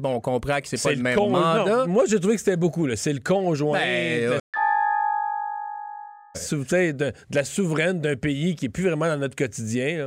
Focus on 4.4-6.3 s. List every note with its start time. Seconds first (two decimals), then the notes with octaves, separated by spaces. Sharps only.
4.54 G#5 A5 D#6 G#6 A6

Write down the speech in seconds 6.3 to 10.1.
sou- tu sais, de, de la souveraine d'un pays qui est plus vraiment dans notre quotidien.